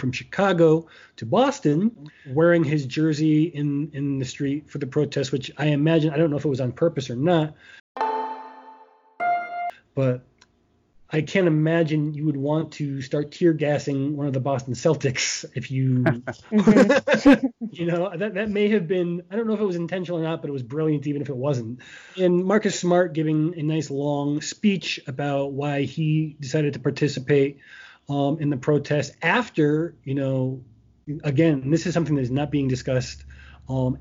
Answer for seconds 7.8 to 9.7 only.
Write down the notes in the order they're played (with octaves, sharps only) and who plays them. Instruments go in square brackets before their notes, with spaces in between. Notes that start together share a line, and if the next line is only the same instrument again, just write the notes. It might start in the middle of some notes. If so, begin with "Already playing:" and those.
[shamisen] C4 A4
[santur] F5